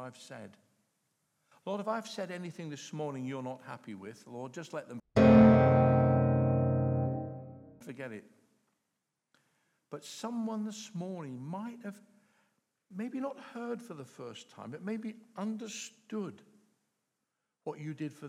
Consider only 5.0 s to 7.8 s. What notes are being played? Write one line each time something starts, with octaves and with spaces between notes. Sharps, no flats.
F#2 C3 D#3 A3